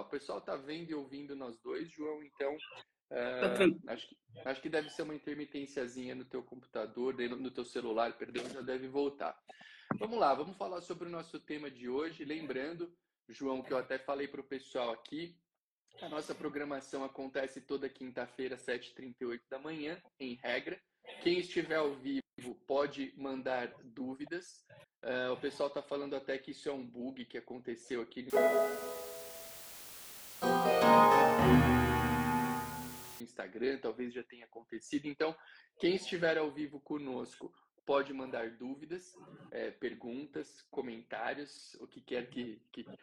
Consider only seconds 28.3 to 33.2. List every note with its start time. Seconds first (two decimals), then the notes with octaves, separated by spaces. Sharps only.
28.33 G#4 B4 E5
30.42 F3 B3 G4
30.65 A#4 C5 D5 D#5
30.81 A#2 D#3 G#3 D#4
31.11 C#3 A4 C#5 G5 D6
31.39 D#2 B2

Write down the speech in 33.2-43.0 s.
Instagram, talvez já tenha acontecido. Então, quem estiver ao vivo conosco pode mandar dúvidas, é, perguntas, comentários, o que quer que, que,